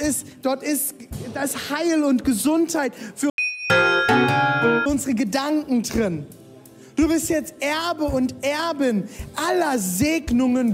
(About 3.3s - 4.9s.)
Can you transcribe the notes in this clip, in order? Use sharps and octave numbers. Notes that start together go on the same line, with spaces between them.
D#7
F3 G4 A#4 C5 F6 G#6
C3 B3 C#4 F#4 A4 G#5
D3
A#3 E4 A#4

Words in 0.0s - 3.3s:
ist, dort ist das Heil und Gesundheit für